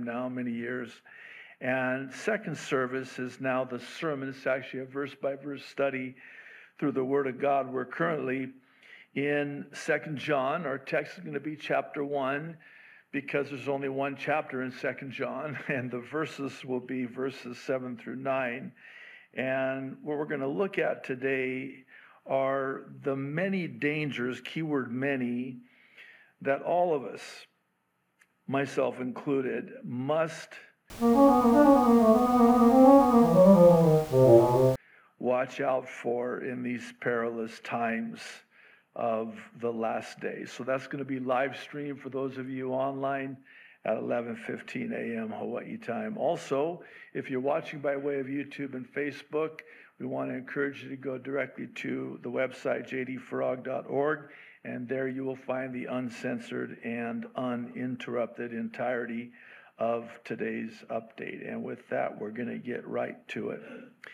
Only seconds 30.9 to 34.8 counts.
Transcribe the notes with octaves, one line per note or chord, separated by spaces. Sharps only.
A#3
C#4
B3
A#3
D4
C#4
B3
A#3
A3
B3
B3
A#3
B3
A#3
C4
C#4
B3
A#3
E3
F#3
G3
F3
E3
D#3
C3
A#2
B2
C3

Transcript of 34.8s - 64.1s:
watch out for in these perilous times of the last days. So that's going to be live stream for those of you online at 11:15 a.m. Hawaii time. Also, if you're watching by way of YouTube and Facebook, we want to encourage you to go directly to the website jdfarag.org and there you will find the uncensored and uninterrupted entirety of today's update. And with that, we're going to get right to it.